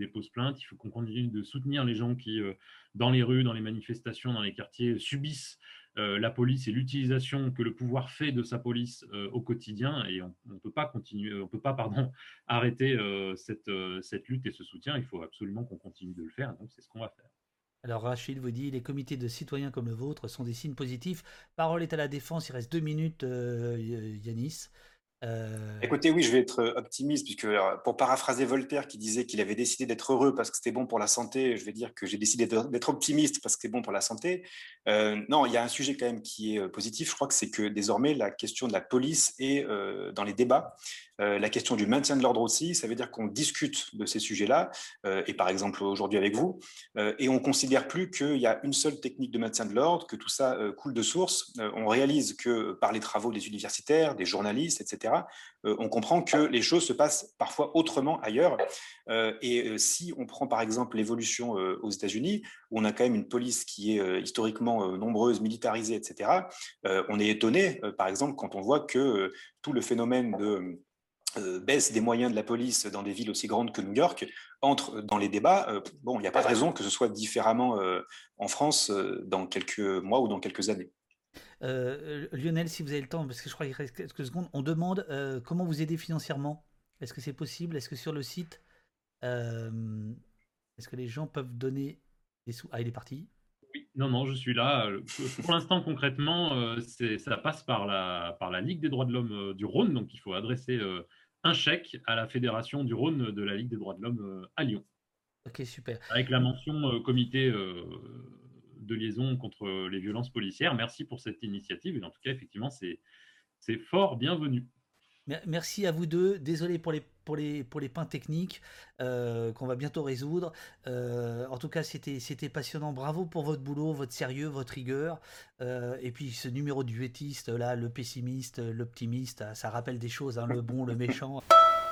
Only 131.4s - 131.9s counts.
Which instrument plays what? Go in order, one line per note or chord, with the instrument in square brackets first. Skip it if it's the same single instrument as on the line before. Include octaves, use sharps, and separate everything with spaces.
[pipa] E5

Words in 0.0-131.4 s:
déposent plainte, il faut qu'on continue de soutenir les gens qui, dans les rues, dans les manifestations, dans les quartiers, subissent euh, la police et l'utilisation que le pouvoir fait de sa police euh, au quotidien et on ne peut pas continuer, on peut pas pardon, arrêter euh, cette, cette lutte et ce soutien. Il faut absolument qu'on continue de le faire. Donc c'est ce qu'on va faire. Alors Rachid vous dit, les comités de citoyens comme le vôtre sont des signes positifs. Parole est à la défense, il reste deux minutes, Yanis. Euh, Écoutez, oui, je vais être optimiste, puisque pour paraphraser Voltaire qui disait qu'il avait décidé d'être heureux parce que c'était bon pour la santé, je vais dire que j'ai décidé d'être optimiste parce que c'est bon pour la santé. Euh, non, il y a un sujet quand même qui est euh, positif, je crois que c'est que désormais la question de la police est dans les débats. La question du maintien de l'ordre aussi, ça veut dire qu'on discute de ces sujets-là, et par exemple aujourd'hui avec vous, et on considère plus qu'il y a une seule technique de maintien de l'ordre, que tout ça coule de source. on réalise que par les travaux des universitaires, des journalistes, etc., on comprend que les choses se passent parfois autrement ailleurs. et si on prend par exemple l'évolution aux États-Unis, où on a quand même une police qui est historiquement nombreuse, militarisée, etc., on est étonné, par exemple, quand on voit que tout le phénomène de euh, baisse des moyens de la police dans des villes aussi grandes que New York entre dans les débats. Euh, bon, il n'y a pas de raison que ce soit différemment euh, en France dans quelques mois ou dans quelques années. Lionel, si vous avez le temps, parce que je crois qu'il reste quelques secondes, on demande comment vous aider financièrement? Est-ce que c'est possible? Est-ce que sur le site, est-ce que les gens peuvent donner des sous? Ah, il est parti. Oui, non, non, je suis là. Pour l'instant, concrètement, ça passe par la, par la Ligue des droits de l'homme du Rhône, donc il faut adresser un chèque à la Fédération du Rhône de la Ligue des droits de l'homme euh, à Lyon. Ok, super. Avec la mention euh, comité euh, de liaison contre les violences policières. Merci pour cette initiative. Et en tout cas, effectivement, c'est fort bienvenu. Merci à vous deux. Désolé pour les pour les, pour les pains techniques qu'on va bientôt résoudre. en tout cas, c'était, passionnant. Bravo pour votre boulot, votre sérieux, votre rigueur. et puis ce numéro du duettiste, là, le pessimiste, l'optimiste, ça rappelle des choses, hein, le bon, le méchant.